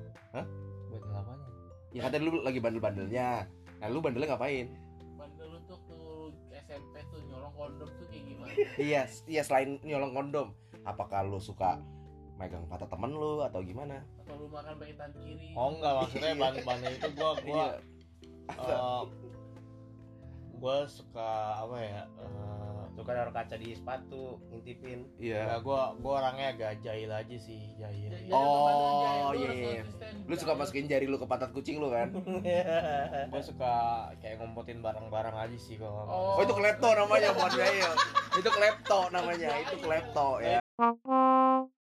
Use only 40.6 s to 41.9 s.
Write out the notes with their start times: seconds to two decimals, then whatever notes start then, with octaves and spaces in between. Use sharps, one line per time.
40.80 A#3
41.08 C4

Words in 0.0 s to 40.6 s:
Hah? bandel apanya ya katanya lu lagi bandel-bandelnya nah lu bandelnya ngapain Bandel lu tuh tuh SMP tuh nyolong kondom tuh kayak gimana? iya iya selain nyolong kondom apakah lu suka megang patah temen lu atau gimana Atau lu makan pakai tangan kiri? oh enggak maksudnya Iya. bandel bandel itu gue gue Iya. Gue suka apa ya eh, Suka naruh kaca di sepatu, ngintipin. iya. Ya gue gue orangnya agak jahil aja sih jahil. Jay, Oh, iya, harus iya. lu suka masukin jari lu ke pantat kucing lu kan? Gue suka kayak ngumpetin barang-barang aja sih kalau Oh. Itu klepto namanya bukan jahil Itu klepto namanya Itu klepto ya ya.